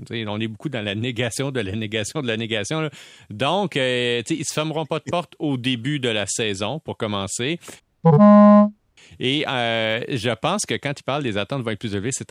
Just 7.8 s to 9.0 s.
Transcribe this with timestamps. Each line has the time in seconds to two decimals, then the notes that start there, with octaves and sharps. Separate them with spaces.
8.05 E3
8.11 D3
8.18 G#3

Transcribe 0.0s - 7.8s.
on est beaucoup dans la négation de la négation de la négation. Donc, euh, ils se fermeront pas de porte au début de la saison pour commencer.